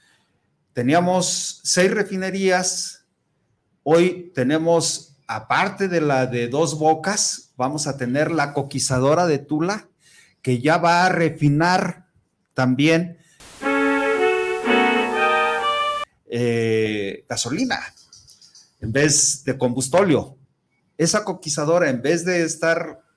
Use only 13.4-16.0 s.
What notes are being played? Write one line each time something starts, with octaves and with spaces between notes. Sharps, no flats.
C#4 A4
F#4 A4
A3 B3 C#4 F#4 A4 A#4
A#4 D#5 G5 A5
D5